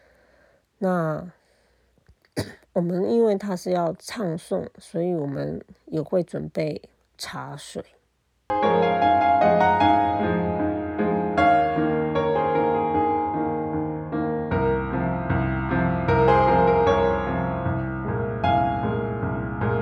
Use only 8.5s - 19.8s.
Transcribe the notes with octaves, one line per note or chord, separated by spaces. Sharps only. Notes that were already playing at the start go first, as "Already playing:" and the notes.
Already playing: G#2 G#4 C5
F3 G#3 A#4 C#5
F5 G#5
G#2 F5 G#5
F5 G#5
F3 G#3 D#5 F#5
F#5 A#5
G#2 F5 G#5
F3 G#3
G#2
F3 G#3
D#2 C#5 F5
D#3 A#3
D#2 A#4 C#5
G#4 C5
D#3 A#3 A#4
G#4
D#2 G#4
D#3 A#3
D#2
D#3 A#3
C2 A#4
C3 F3
C2
C3 F3
C2 A#4
G#4 C5
C3 F3 A#4
A#4
C2 A#4 C#5
C3 F3
C2
A#2 G#3
C2 F5 G#5
A#2 G#3
C2
A#2 G#3